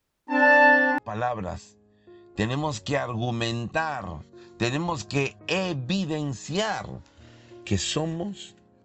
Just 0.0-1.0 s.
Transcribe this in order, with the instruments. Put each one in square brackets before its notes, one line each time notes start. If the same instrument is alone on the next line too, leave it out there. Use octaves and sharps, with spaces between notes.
[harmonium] C4 D4 [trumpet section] A5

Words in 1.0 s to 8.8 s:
palabras. Tenemos que argumentar, tenemos que evidenciar que somos